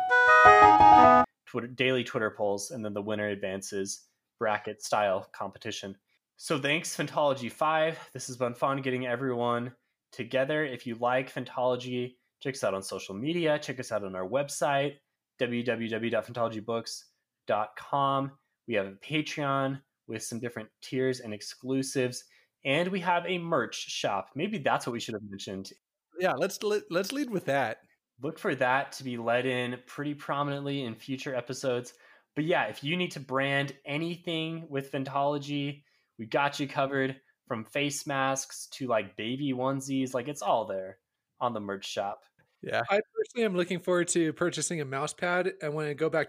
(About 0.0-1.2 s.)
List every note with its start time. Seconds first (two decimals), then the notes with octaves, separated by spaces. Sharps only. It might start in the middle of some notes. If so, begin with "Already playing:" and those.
Already playing: F#5
0.10 B4
0.28 D#5
0.45 G#4 F#5
0.62 D#4 G#5
0.80 D#4 G#5
0.92 F#5
0.97 B3
1.03 E5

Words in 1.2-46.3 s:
Twitter, daily Twitter polls, and then the winner advances bracket style competition. So thanks, Phantology 5. This has been fun getting everyone together. If you like Phantology, check us out on social media. Check us out on our website, www.phantologybooks.com. We have a Patreon with some different tiers and exclusives. And we have a merch shop. Maybe that's what we should have mentioned yeah, let's let, let's lead with that. look for that to be let in pretty prominently in future episodes. But yeah, if you need to brand anything with Phantology, we got you covered from face masks to like baby onesies. Like it's all there on the merch shop. Yeah. I personally am looking forward to purchasing a mouse pad, and when I go back